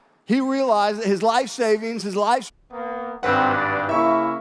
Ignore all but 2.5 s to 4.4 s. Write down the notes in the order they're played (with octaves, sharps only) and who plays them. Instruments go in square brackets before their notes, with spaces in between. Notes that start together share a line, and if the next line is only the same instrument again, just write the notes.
[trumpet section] A#3 B3
[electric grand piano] G#1 B4 F#5 [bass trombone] G2 [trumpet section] C4
[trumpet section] D5
[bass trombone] C#3 [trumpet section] A#3 [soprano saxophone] E4 [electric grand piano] E5 C#6